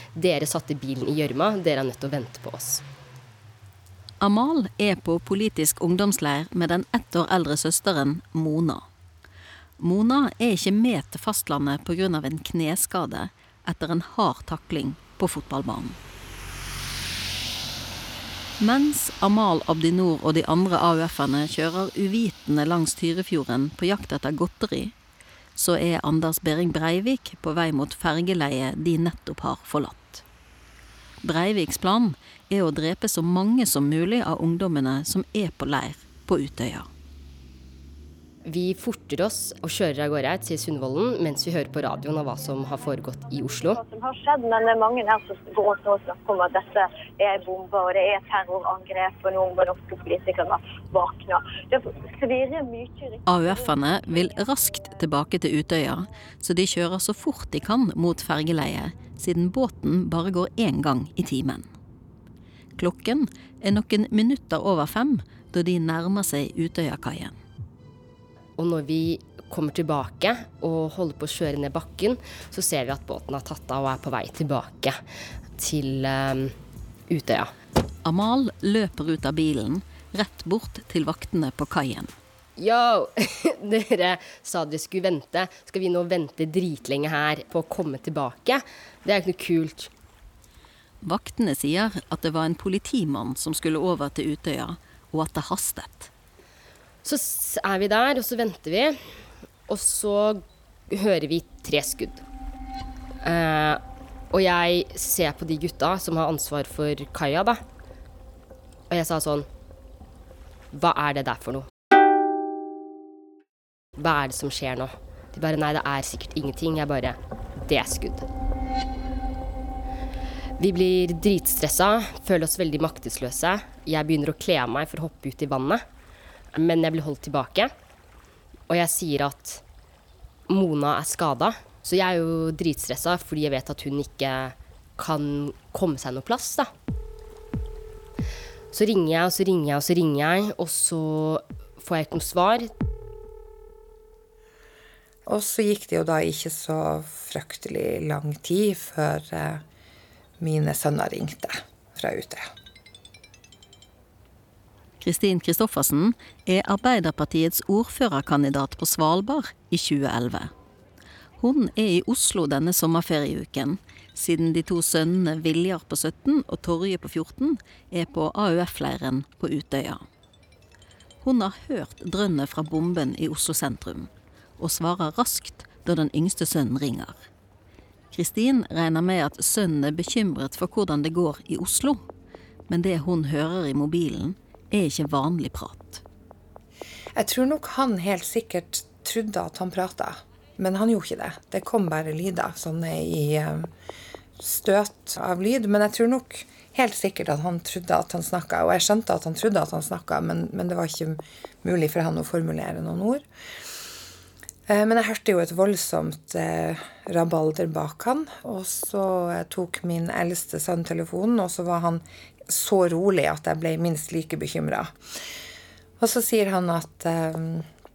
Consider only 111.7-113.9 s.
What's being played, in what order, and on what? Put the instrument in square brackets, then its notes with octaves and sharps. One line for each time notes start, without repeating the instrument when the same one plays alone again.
[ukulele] D#4 F#4 G4